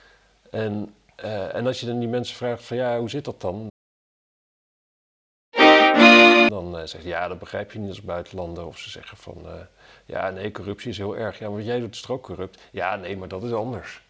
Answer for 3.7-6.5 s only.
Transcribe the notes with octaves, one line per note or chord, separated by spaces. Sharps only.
C4 D#4 G4 A#4
A#3 D4 F4 D5 D#6